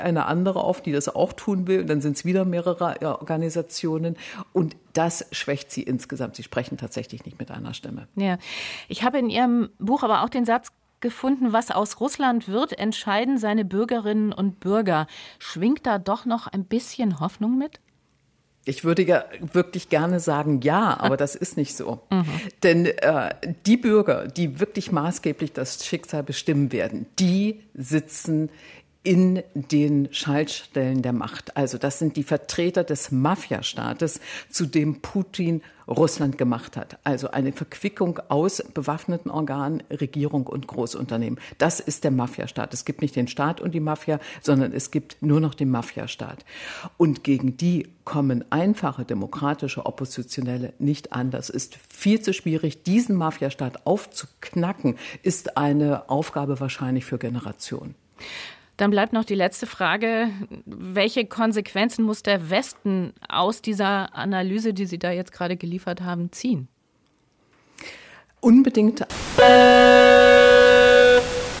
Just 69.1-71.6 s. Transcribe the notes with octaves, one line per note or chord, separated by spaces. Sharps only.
B4 C#5 F#5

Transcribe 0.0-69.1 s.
eine andere auf, die das auch tun will. Und dann sind es wieder mehrere Organisationen. Und das schwächt sie insgesamt. Sie sprechen tatsächlich nicht mit einer Stimme. Ja. Ich habe in Ihrem Buch aber auch den Satz gefunden, was aus Russland wird, entscheiden seine Bürgerinnen und Bürger. Schwingt da doch noch ein bisschen Hoffnung mit? Ich würde ja wirklich gerne sagen, ja, aber das ist nicht so. Mhm. Denn äh, die Bürger, die wirklich maßgeblich das Schicksal bestimmen werden, die sitzen in den Schaltstellen der Macht. Also das sind die Vertreter des Mafiastaates, zu dem Putin Russland gemacht hat. Also eine Verquickung aus bewaffneten Organen, Regierung und Großunternehmen. Das ist der Mafiastaat. Es gibt nicht den Staat und die Mafia, sondern es gibt nur noch den Mafiastaat. Und gegen die kommen einfache demokratische Oppositionelle nicht an. Das ist viel zu schwierig. Diesen Mafiastaat aufzuknacken, ist eine Aufgabe wahrscheinlich für Generationen. Dann bleibt noch die letzte Frage. Welche Konsequenzen muss der Westen aus dieser Analyse, die Sie da jetzt gerade geliefert haben, ziehen? unbedingt